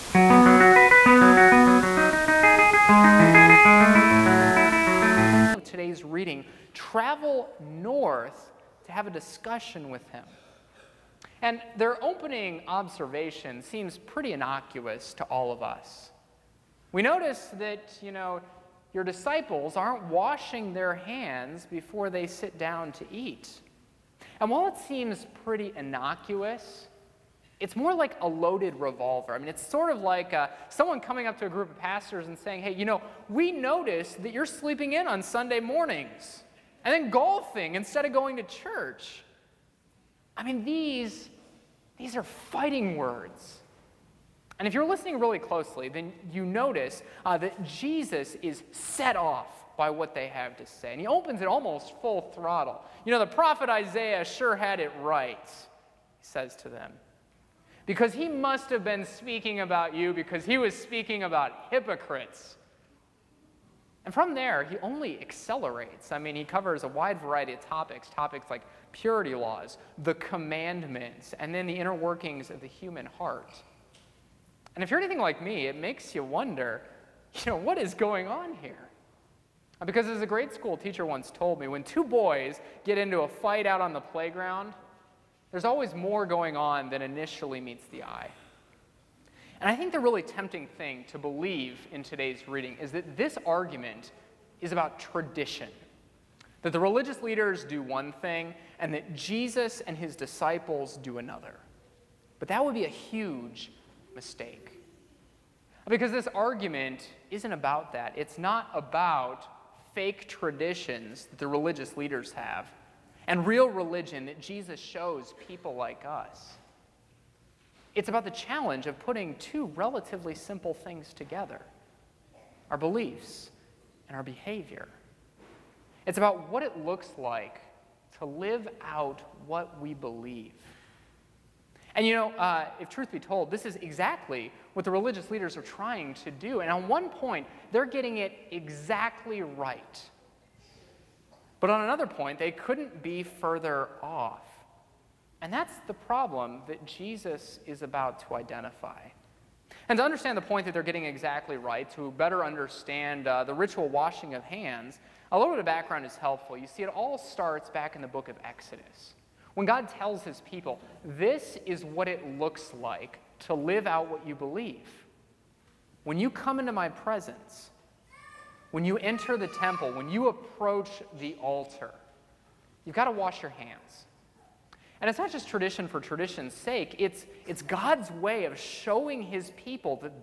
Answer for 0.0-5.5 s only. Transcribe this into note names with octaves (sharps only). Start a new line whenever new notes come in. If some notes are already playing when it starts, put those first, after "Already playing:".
F#3
B3
F#3
F#4
B4
B4
B3
F#3
F#4
B3
F#3
F#3
D#4
D#4
D#4
G#4
G#4
G#4
G#3
D#4
E3
G#4
G#4
G#3
A3
E4
A2
F#3
A3
E4
E4
F#3
A3
A2
A3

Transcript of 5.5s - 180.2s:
of today's reading travel north to have a discussion with him. And their opening observation seems pretty innocuous to all of us. We notice that, you know, your disciples aren't washing their hands before they sit down to eat. And while it seems pretty innocuous, it's more like a loaded revolver. I mean, it's sort of like uh, someone coming up to a group of pastors and saying, hey, you know, we noticed that you're sleeping in on Sunday mornings and then golfing instead of going to church. I mean, these, these are fighting words. And if you're listening really closely, then you notice uh, that Jesus is set off by what they have to say. And he opens it almost full throttle. You know, the prophet Isaiah sure had it right, he says to them because he must have been speaking about you because he was speaking about hypocrites. And from there, he only accelerates. I mean, he covers a wide variety of topics topics like purity laws, the commandments, and then the inner workings of the human heart. And if you're anything like me, it makes you wonder you know, what is going on here? Because as a grade school teacher once told me, when two boys get into a fight out on the playground, there's always more going on than initially meets the eye. And I think the really tempting thing to believe in today's reading is that this argument is about tradition. That the religious leaders do one thing, and that Jesus and his disciples do another. But that would be a huge mistake. Because this argument isn't about that. It's not about fake traditions that the religious leaders have and real religion that Jesus shows people like us. It's about the challenge of putting two relatively simple things together our beliefs and our behavior. It's about what it looks like to live out what we believe. And you know, uh, if truth be told, this is exactly what the religious leaders are trying to do. And on one point, they're getting it exactly right. But on another point, they couldn't be further off. And that's the problem that Jesus is about to identify. And to understand the point that they're getting exactly right, to better understand uh, the ritual washing of hands, a little bit of background is helpful. You see, it all starts back in the book of Exodus. When God tells his people, this is what it looks like to live out what you believe. When you come into my presence, when you enter the temple, when you approach the altar, you've got to wash your hands. And it's not just tradition for tradition's sake, it's, it's God's way of showing his people that